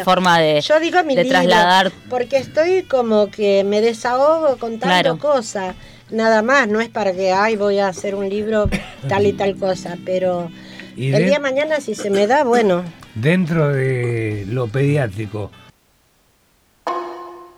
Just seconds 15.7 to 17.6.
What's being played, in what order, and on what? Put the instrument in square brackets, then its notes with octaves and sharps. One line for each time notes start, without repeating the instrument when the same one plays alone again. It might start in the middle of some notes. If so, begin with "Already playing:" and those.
[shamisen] F4 F#4 G#5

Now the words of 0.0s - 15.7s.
forma de, Yo digo mi de libro, trasladar. porque estoy como que me desahogo contando Claro. cosas. Nada más, no es para que, ay, voy a hacer un libro tal y tal cosa, pero Y el de- día de mañana si se me da, bueno, Dentro de lo pediátrico,